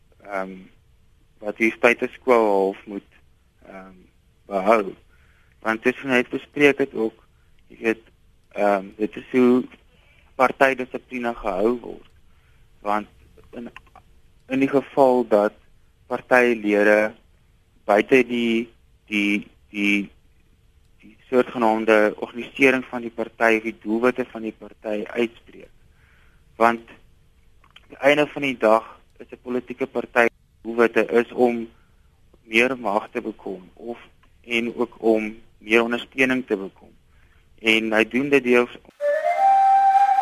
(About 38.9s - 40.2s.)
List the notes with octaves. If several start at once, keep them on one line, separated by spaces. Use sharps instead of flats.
D5
D#5
F5
G5